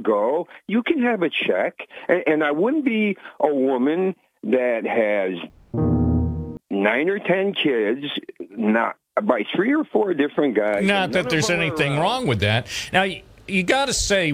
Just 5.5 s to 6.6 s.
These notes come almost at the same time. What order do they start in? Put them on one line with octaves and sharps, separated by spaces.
A#2 D#3 E2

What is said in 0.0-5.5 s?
go. You can have a check." And, and I wouldn't be a woman that has